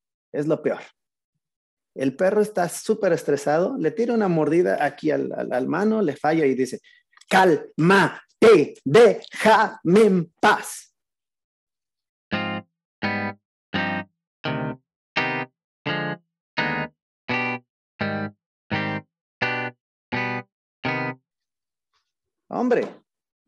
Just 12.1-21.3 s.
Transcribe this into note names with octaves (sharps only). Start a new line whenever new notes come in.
G#2 F3 C4 F4
G#2 G3 B3
G2 F3 C4 D#4 G4
D2 C3 D#3
C3 D#3 B3 D#4 G4
D3 F3 G#3
D#2 D3 G#3 B3 D#4
B2 B3 D4 G4
G#2 D#3 G3
G#2 D#3 G3 C4 G4
B2 B3 D4 G4
B2 G3 B3
C3 D#3 B3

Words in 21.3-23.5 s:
Hombre,